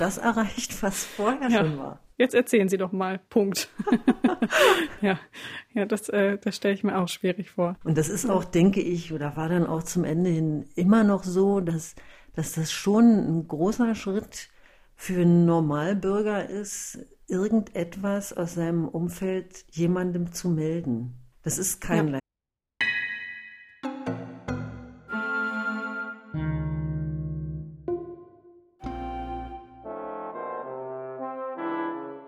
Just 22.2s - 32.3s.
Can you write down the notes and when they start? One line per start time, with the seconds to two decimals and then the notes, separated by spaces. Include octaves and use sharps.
22.81 G#6 A#6 B6 D#7 F#7
23.83 C4 D4 C5 G#5
24.06 A#2 F3 C4 A#4 E5 F#6
24.48 C2 A2 D#3 B3 B4 F6
25.09 A3 C4 F6
26.34 C#2 D#3
27.88 F4
28.84 A#1 C4 F4 G5
29.83 F3 A3 C4 C#4 D#4
30.33 A#1 B2 A#4 C5
30.63 C3
31.19 C4
31.56 C#2 E3 D4 E4
31.93 C#3